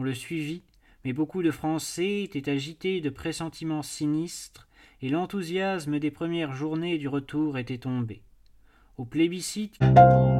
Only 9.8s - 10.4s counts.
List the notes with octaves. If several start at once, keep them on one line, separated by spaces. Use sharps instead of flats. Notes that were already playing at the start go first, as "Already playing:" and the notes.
Already playing: C2 C3 G3
C5 F5